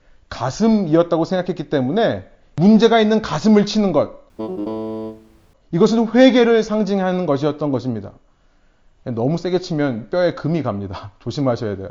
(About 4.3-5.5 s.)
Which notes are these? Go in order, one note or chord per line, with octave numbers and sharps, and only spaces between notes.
A2
F#3
G#2
A2